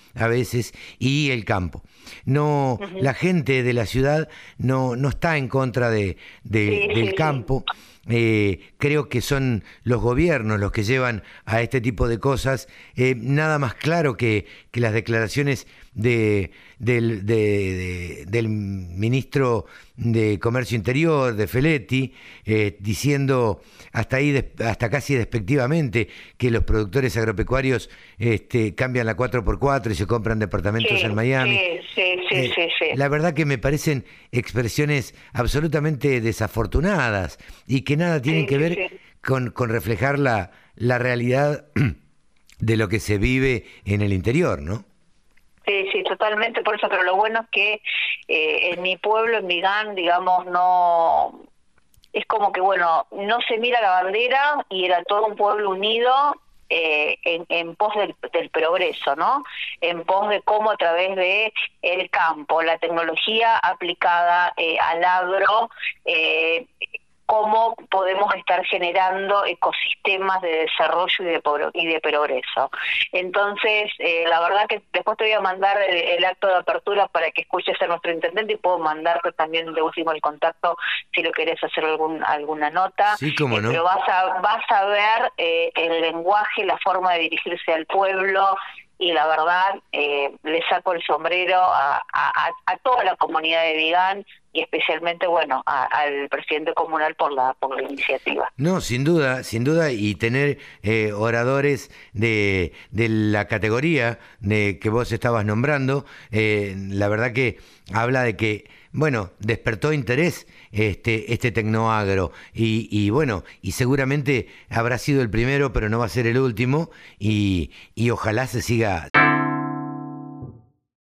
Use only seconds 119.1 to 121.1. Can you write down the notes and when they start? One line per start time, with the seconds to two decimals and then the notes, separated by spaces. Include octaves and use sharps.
119.14 D3 C4 E4 A4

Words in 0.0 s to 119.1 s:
a veces y el campo. No, la gente de la ciudad no, no está en contra de, de- Sí, sí, del campo. Eh, creo que son los gobiernos los que llevan a este tipo de cosas. Eh, nada más claro que, que las declaraciones de, del, de- de- del ministro de Comercio Interior, de Feletti, eh, diciendo hasta ahí, hasta casi despectivamente, que los productores agropecuarios este, cambian la 4x4 y se compran departamentos Sí, en Miami. sí, sí, sí, Eh, sí, sí. La verdad que me parecen expresiones absolutamente desafortunadas y que nada tienen Sí, que ver con, con reflejar la, la realidad de lo que se vive en el interior, ¿no? Sí, sí, totalmente, por eso, pero lo bueno es que eh, en mi pueblo, en Vigán, digamos, no... Es como que, bueno, no se mira la bandera y era todo un pueblo unido eh, en, en pos del, del progreso, ¿no? En pos de cómo a través de el campo, la tecnología aplicada eh, al agro, eh, cómo podemos estar generando ecosistemas de desarrollo y de, y de progreso. Entonces, eh, la verdad que después te voy a mandar el, el acto de apertura para que escuches a nuestro intendente y puedo mandarte también de último el contacto si lo querés hacer algún, alguna nota. Sí, cómo Eh, no. Pero vas a, vas a ver eh, el lenguaje, la forma de dirigirse al pueblo y la verdad eh, le saco el sombrero a- a toda la comunidad de Vigán y especialmente bueno a- al presidente comunal por la por la iniciativa. No, sin duda, sin duda, y tener eh, oradores de, de la categoría de que vos estabas nombrando, eh, la verdad que habla de que, bueno, despertó interés este, este tecnoagro, y, y bueno, y seguramente habrá sido el primero, pero no va a ser el último, y, y ojalá se siga,